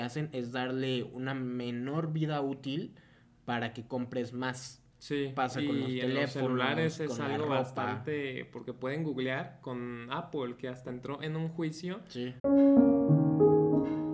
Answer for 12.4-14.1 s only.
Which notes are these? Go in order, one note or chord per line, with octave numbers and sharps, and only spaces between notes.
C#4
A#3
D#3
G#4
D#4